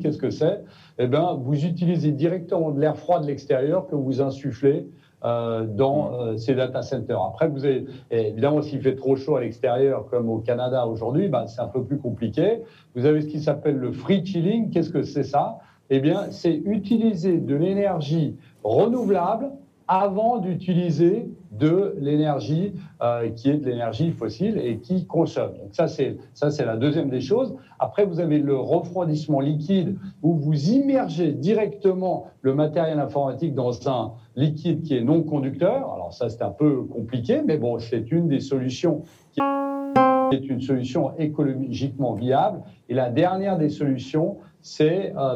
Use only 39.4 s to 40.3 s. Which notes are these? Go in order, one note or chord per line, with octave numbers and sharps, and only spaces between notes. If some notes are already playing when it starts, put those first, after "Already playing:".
Already playing: C#4
C4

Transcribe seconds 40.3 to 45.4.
est une solution écologiquement viable. Et la dernière des solutions c'est euh,